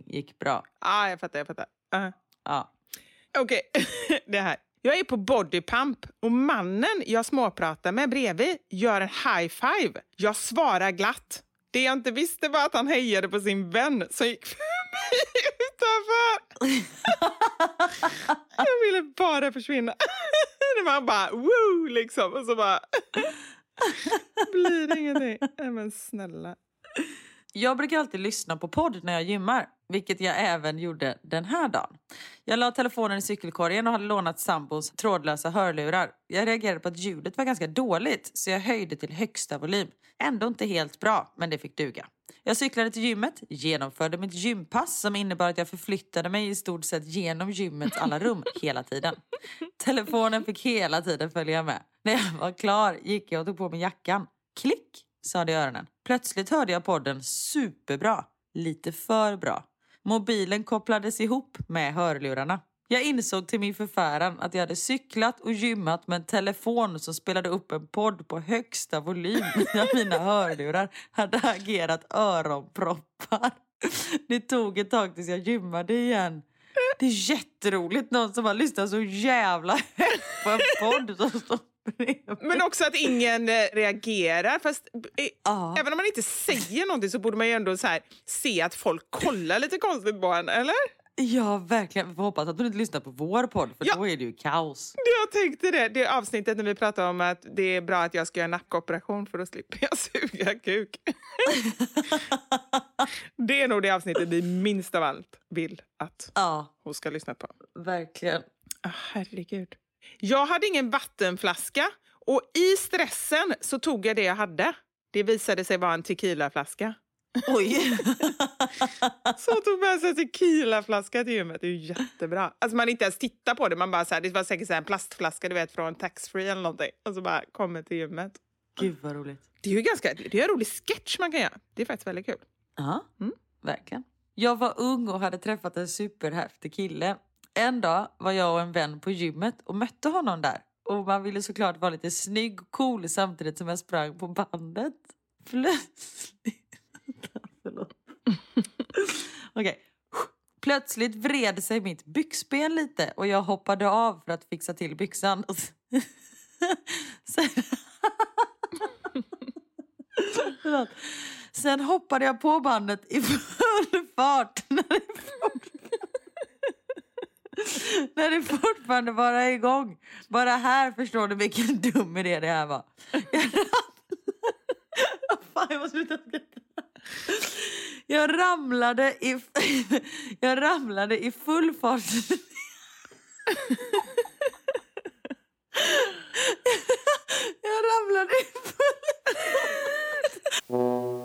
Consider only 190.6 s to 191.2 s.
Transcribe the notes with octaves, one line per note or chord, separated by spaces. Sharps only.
B2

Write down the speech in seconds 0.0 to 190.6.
gick bra. ah, jag fattar, jag fattar. Uh. Ja. Okej, det här. Jag är på bodypump och mannen jag småpratar med bredvid gör en high five. Jag svarar glatt. Det jag inte visste var att han hejade på sin vän som gick utanför. jag ville bara försvinna. var bara woo liksom och så bara blir det ingenting. Nej men snälla. Jag brukar alltid lyssna på podd när jag gymmar, vilket jag även gjorde den här dagen. Jag la telefonen i cykelkorgen och hade lånat sambons trådlösa hörlurar. Jag reagerade på att ljudet var ganska dåligt, så jag höjde till högsta volym. Ändå inte helt bra, men det fick duga. Jag cyklade till gymmet, genomförde mitt gympass som innebar att jag förflyttade mig i stort sett genom gymmets alla rum hela tiden. Telefonen fick hela tiden följa med. När jag var klar gick jag och tog på mig jackan. Klick, sa det i öronen. Plötsligt hörde jag podden superbra. Lite för bra. Mobilen kopplades ihop med hörlurarna. Jag insåg till min förfäran att jag hade cyklat och gymmat med en telefon som spelade upp en podd på högsta volym när mina hörlurar hade agerat öronproppar. Det tog ett tag tills jag gymmade igen. Det är jätteroligt, någon som har lyssnat så jävla högt på en podd som står. Men också att ingen eh, reagerar. Fast Ja. även om man inte säger någonting så borde man ju ändå så här, se att folk kollar lite konstigt på en, eller? Ja, verkligen. Vi får hoppas att du inte lyssnar på vår podd, för Ja. då är det ju kaos. Jag tänkte det. Det avsnittet när vi pratade om att det är bra att jag ska göra nackoperation för då slipper jag suga kuk. det är nog det avsnittet vi minst av allt vill att Ja, hon ska lyssna på. verkligen. Ah, herregud. Jag hade ingen vattenflaska och i stressen så tog jag det jag hade. Det visade sig vara en tequilaflaska. Oj. Så jag tog med sig tequilaflaska till gymmet. Det är ju jättebra. Alltså man inte ens tittar på det. Man bara så här, det var säkert så en plastflaska du vet från taxfree eller någonting. Och så bara kommer till gymmet. Gud vad roligt. Det är ju ganska, det är en rolig sketch man kan göra. Det är faktiskt väldigt kul. Ja, verkligen. Jag var ung och hade träffat en superhäftig kille. En dag var jag och en vän på gymmet och mötte honom där. Och man ville såklart vara lite snygg och cool samtidigt som jag sprang på bandet. Plötsligt... Förlåt. Okej. Plötsligt vred sig mitt byxben lite och jag hoppade av för att fixa till byxan. Sen... Sen hoppade jag på bandet i full fart när det, fortfarande när det fortfarande var igång. Bara här förstår du vilken dum idé det här var. Jag Fan, jag måste sluta skratta. Jag ramlade i, jag ramlade i full fart. Jag ramlade i full